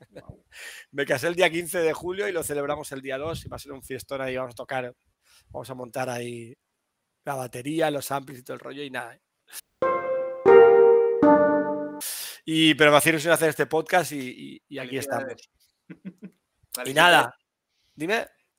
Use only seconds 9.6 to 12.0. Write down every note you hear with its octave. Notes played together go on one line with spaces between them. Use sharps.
C5
G4 A#4
D4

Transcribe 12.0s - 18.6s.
Y, pero me hacía ilusión hacer este podcast y, aquí estamos. y nada, dime.